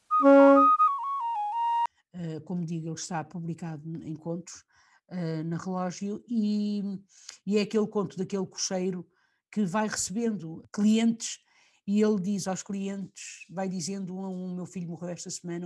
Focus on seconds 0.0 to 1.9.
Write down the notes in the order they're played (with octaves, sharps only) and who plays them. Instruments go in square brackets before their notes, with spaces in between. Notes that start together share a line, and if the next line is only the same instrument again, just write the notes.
[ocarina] D#6
[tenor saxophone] C#4 [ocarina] C#6
[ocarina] A#5
C#6
D#6
D#6
C#6
A#5
C#6
A#5
G#5
A#5